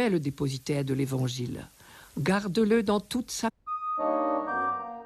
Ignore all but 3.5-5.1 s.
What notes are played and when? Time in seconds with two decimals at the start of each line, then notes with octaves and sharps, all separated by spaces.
3.67 D#6
3.99 G3 A#3 D4 D#4 C#5 D#5
4.47 F#2 B3 A#5 D6 G6
4.79 A#3 A#5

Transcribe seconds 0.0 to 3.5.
es le dépositaire de l'Évangile. Garde-le dans toute sa